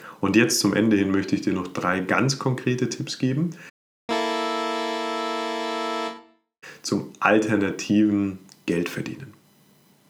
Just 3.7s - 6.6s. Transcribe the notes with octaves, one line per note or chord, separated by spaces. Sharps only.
A#3 E4 A4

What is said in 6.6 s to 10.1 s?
zum alternativen Geldverdienen.